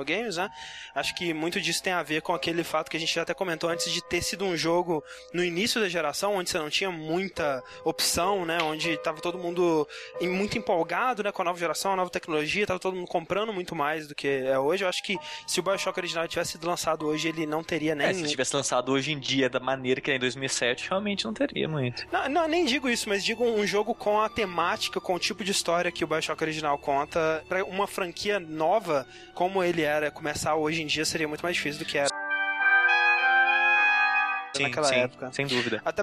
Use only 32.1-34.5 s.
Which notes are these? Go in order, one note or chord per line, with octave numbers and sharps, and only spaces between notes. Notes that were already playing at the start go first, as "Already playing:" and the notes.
Already playing: G3 D4 G4
G5
B3 F4 G5
G#5
C4 F4 G5
G#5
B3 D#4 G4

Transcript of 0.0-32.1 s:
Games, né? Acho que muito disso tem a ver com aquele fato que a gente já até comentou antes de ter sido um jogo no início da geração, onde você não tinha muita opção, né, onde estava todo mundo muito empolgado, né, com a nova geração, a nova tecnologia, estava todo mundo comprando muito mais do que é hoje. Eu acho que se o Bioshock original tivesse sido lançado hoje, ele não teria nem É, se tivesse lançado hoje em dia da maneira que é em 2007, realmente não teria muito. Não, não, nem digo isso, mas digo um jogo com a temática, com o tipo de história que o Bioshock original conta. Pra uma franquia nova, como ele era, começar hoje em dia seria muito mais difícil do que era